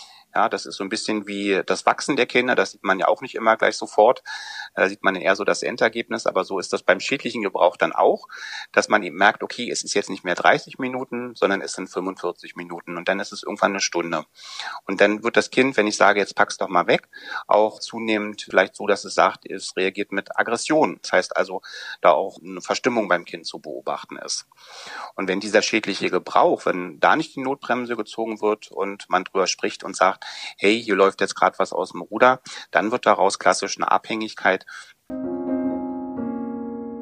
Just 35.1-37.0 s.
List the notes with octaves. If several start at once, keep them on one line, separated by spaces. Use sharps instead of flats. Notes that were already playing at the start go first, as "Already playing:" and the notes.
Already playing: C4 D#4
C#4 F4
C4 D#4
C#4
C4 D#4
A#3 C#4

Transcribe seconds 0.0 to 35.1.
ja, das ist so ein bisschen wie das Wachsen der Kinder. Das sieht man ja auch nicht immer gleich sofort. Da sieht man eher so das Endergebnis. Aber so ist das beim schädlichen Gebrauch dann auch, dass man eben merkt, okay, es ist jetzt nicht mehr 30 Minuten, sondern es sind 45 Minuten. Und dann ist es irgendwann eine Stunde. Und dann wird das Kind, wenn ich sage, jetzt pack's doch mal weg, auch zunehmend vielleicht so, dass es sagt, es reagiert mit Aggression. Das heißt also, da auch eine Verstimmung beim Kind zu beobachten ist. Und wenn dieser schädliche Gebrauch, wenn da nicht die Notbremse gezogen wird und man drüber spricht und sagt, hey, hier läuft jetzt gerade was aus dem Ruder, dann wird daraus klassisch eine Abhängigkeit,